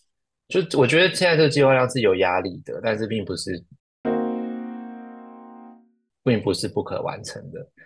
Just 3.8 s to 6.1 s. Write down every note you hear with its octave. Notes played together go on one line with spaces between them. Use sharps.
A#3 C4 D#4 F#4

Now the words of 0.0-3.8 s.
就我觉得现在这个计划量是有压力的，但是并不是。